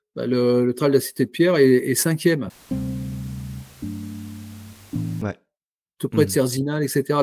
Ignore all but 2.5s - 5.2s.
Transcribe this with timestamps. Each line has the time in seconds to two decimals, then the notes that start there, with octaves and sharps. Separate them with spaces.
2.71 D2 C3 G3 C4
3.82 G2 F#3 A3 D4
4.93 A2 E3 B3 D4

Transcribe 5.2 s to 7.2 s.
Ouais. Tout près de mmh. Cerzinal, etc.